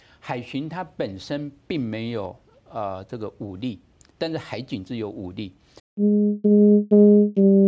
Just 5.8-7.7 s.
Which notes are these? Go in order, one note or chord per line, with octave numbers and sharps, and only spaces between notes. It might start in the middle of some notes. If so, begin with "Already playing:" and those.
G#3
G#3
G#3
G3